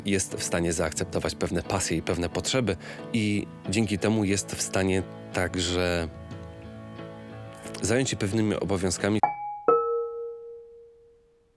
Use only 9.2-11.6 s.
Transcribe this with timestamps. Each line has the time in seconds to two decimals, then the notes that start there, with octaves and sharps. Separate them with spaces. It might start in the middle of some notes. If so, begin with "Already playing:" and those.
9.23 G#5
9.68 A#4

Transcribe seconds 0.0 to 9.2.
jest w stanie zaakceptować pewne pasje i pewne potrzeby, i dzięki temu jest w stanie także zająć się pewnymi obowiązkami